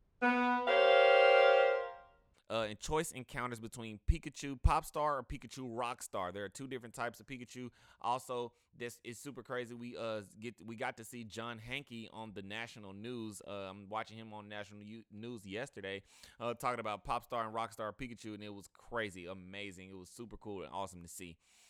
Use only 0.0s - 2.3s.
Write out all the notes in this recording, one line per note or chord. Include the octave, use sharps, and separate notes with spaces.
B3
G4 A#4 C5 C#5 F5